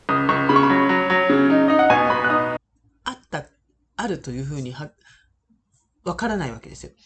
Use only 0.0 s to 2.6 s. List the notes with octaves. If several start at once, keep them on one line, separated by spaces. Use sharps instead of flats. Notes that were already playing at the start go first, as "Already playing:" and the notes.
C#2 D#6
C#2 C#6
C#3 B5
C#6
B5
F#3
F#3
F#3
C#3
D#4
D#4 D#5
F#5
B2 G#5
B2 B5
F#6
D#4 D#6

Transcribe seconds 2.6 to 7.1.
あった、あるというふうには、わからないわけですよ。